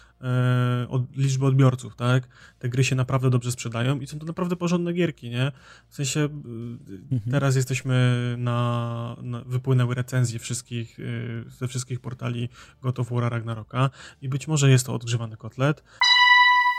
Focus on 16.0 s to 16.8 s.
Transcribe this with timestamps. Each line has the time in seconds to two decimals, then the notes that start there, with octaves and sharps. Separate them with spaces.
16.01 B5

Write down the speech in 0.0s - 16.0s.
e, od, liczby odbiorców, tak? Te gry się naprawdę dobrze sprzedają i są to naprawdę porządne gierki, nie? W sensie e, mhm. teraz jesteśmy na, na, wypłynęły recenzje wszystkich, e, ze wszystkich portali God of War Ragnaroka i być może jest to odgrzewany kotlet,